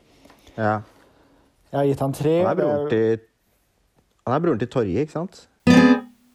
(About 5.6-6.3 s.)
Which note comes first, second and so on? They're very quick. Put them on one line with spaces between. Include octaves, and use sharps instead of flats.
B3 D5 C4 G#4